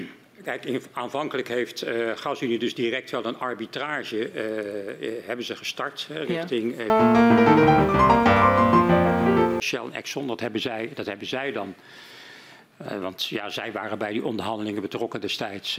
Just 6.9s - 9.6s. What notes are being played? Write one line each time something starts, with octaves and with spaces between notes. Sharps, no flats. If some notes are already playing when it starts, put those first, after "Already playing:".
Already playing: A3 A4
A#2
A#3
A2
A#4
D#3 A4
A#4
D2 G5
G3
D6
C2
C6
A#3 A#5
G2
D6
C4 C6
A#2 C6
F3 C6
F2 D5
A#3
A#2
G4
F3 A4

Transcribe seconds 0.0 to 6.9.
Kijk, aanvankelijk heeft uh, GasUnie dus direct wel een arbitrage uh, hebben ze gestart uh, richting ja.